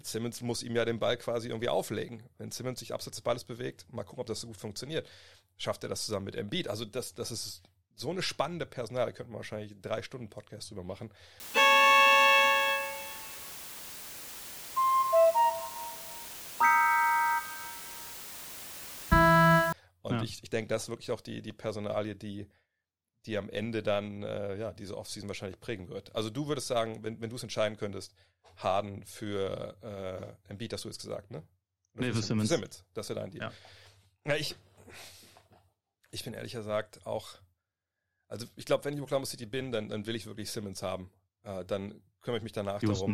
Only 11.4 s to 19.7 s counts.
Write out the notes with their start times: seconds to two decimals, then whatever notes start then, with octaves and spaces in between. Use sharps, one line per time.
11.55 C#5 A5
14.77 C6
15.13 E5
15.34 A#5
16.60 A#5 D#6 E6 G6 B6 C#7
19.12 E3 E4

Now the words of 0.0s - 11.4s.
Simmons muss ihm ja den Ball quasi irgendwie auflegen. Wenn Simmons sich abseits des Balles bewegt, mal gucken, ob das so gut funktioniert. Schafft er das zusammen mit Embiid? Also das, das ist so eine spannende Personalie, da könnte man wahrscheinlich drei Stunden Podcast drüber machen.